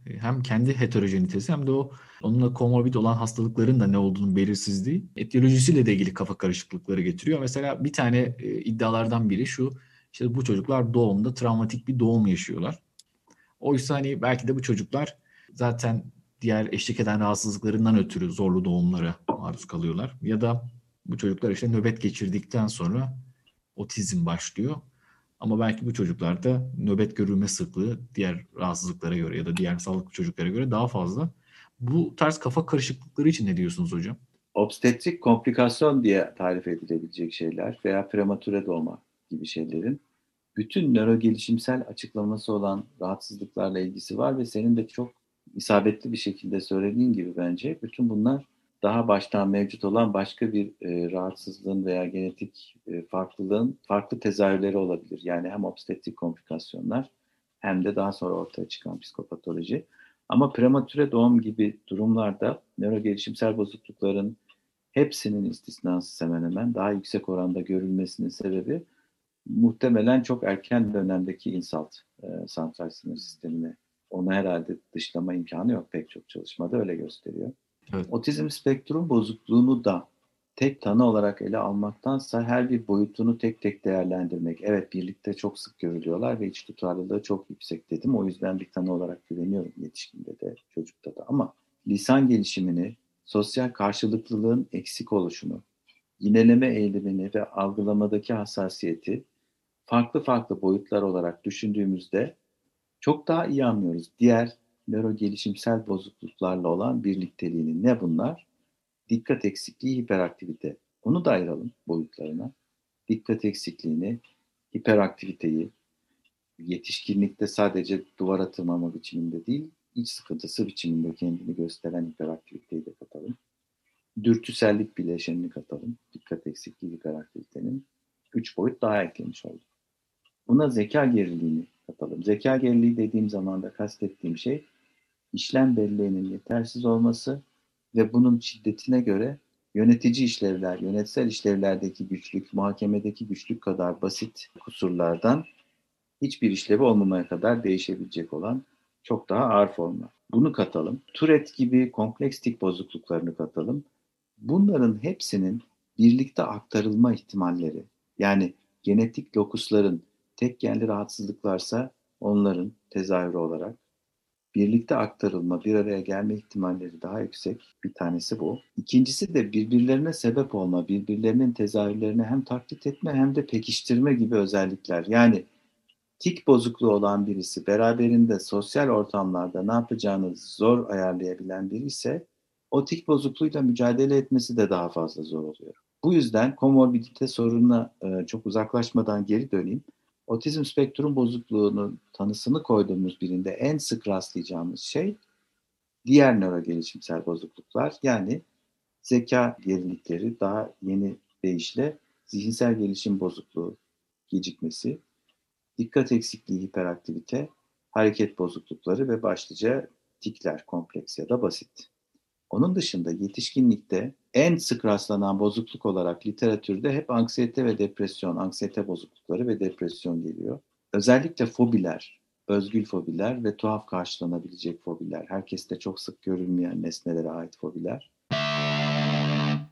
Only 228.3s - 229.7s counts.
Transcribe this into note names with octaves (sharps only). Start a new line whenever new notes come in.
D2 E5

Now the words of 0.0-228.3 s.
hem kendi heterojenitesi hem de o onunla komorbid olan hastalıkların da ne olduğunu belirsizliği etiyolojisiyle de ilgili kafa karışıklıkları getiriyor. Mesela bir tane e, iddialardan biri şu işte bu çocuklar doğumda travmatik bir doğum yaşıyorlar. Oysa hani belki de bu çocuklar zaten diğer eşlik eden rahatsızlıklarından ötürü zorlu doğumlara maruz kalıyorlar. Ya da bu çocuklar işte nöbet geçirdikten sonra otizm başlıyor. Ama belki bu çocuklarda nöbet görülme sıklığı diğer rahatsızlıklara göre ya da diğer sağlıklı çocuklara göre daha fazla. Bu tarz kafa karışıklıkları için ne diyorsunuz hocam? Obstetrik komplikasyon diye tarif edilebilecek şeyler veya prematüre doğma gibi şeylerin bütün nöro gelişimsel açıklaması olan rahatsızlıklarla ilgisi var ve senin de çok isabetli bir şekilde söylediğin gibi bence bütün bunlar daha baştan mevcut olan başka bir e, rahatsızlığın veya genetik e, farklılığın farklı tezahürleri olabilir. Yani hem obstetrik komplikasyonlar hem de daha sonra ortaya çıkan psikopatoloji. Ama prematüre doğum gibi durumlarda nöro gelişimsel bozuklukların hepsinin istisnası hemen hemen daha yüksek oranda görülmesinin sebebi muhtemelen çok erken dönemdeki insult e, santral sinir sistemine onu herhalde dışlama imkanı yok pek çok çalışmada öyle gösteriyor. Evet. Otizm spektrum bozukluğunu da tek tanı olarak ele almaktansa her bir boyutunu tek tek değerlendirmek. Evet birlikte çok sık görülüyorlar ve iç tutarlılığı çok yüksek dedim. O yüzden bir tanı olarak güveniyorum yetişkinde de çocukta da. Ama lisan gelişimini, sosyal karşılıklılığın eksik oluşunu, yineleme eğilimini ve algılamadaki hassasiyeti farklı farklı boyutlar olarak düşündüğümüzde çok daha iyi anlıyoruz. Diğer nöro gelişimsel bozukluklarla olan birlikteliğini. Ne bunlar? Dikkat eksikliği, hiperaktivite. Onu da ayıralım boyutlarına. Dikkat eksikliğini, hiperaktiviteyi, yetişkinlikte sadece duvara tırmanma biçiminde değil, iç sıkıntısı biçiminde kendini gösteren hiperaktiviteyi de katalım. Dürtüsellik bileşenini katalım. Dikkat eksikliği, hiperaktivitenin. Üç boyut daha eklemiş olduk. Buna zeka geriliğini katalım. Zeka geriliği dediğim zaman da kastettiğim şey işlem belleğinin yetersiz olması ve bunun şiddetine göre yönetici işlevler, yönetsel işlevlerdeki güçlük, muhakemedeki güçlük kadar basit kusurlardan hiçbir işlevi olmamaya kadar değişebilecek olan çok daha ağır formlar. Bunu katalım. Tourette gibi kompleks tip bozukluklarını katalım. Bunların hepsinin birlikte aktarılma ihtimalleri yani genetik lokusların tek genli rahatsızlıklarsa onların tezahürü olarak birlikte aktarılma, bir araya gelme ihtimalleri daha yüksek. Bir tanesi bu. İkincisi de birbirlerine sebep olma, birbirlerinin tezahürlerini hem taklit etme hem de pekiştirme gibi özellikler. Yani tik bozukluğu olan birisi beraberinde sosyal ortamlarda ne yapacağını zor ayarlayabilen biri ise o tik bozukluğuyla mücadele etmesi de daha fazla zor oluyor. Bu yüzden komorbidite sorununa e, çok uzaklaşmadan geri döneyim otizm spektrum bozukluğunun tanısını koyduğumuz birinde en sık rastlayacağımız şey diğer nöro gelişimsel bozukluklar yani zeka gerilikleri daha yeni deyişle zihinsel gelişim bozukluğu gecikmesi, dikkat eksikliği hiperaktivite, hareket bozuklukları ve başlıca tikler kompleks ya da basit. Onun dışında yetişkinlikte en sık rastlanan bozukluk olarak literatürde hep anksiyete ve depresyon, anksiyete bozuklukları ve depresyon geliyor. Özellikle fobiler, özgül fobiler ve tuhaf karşılanabilecek fobiler, herkeste çok sık görülmeyen nesnelere ait fobiler,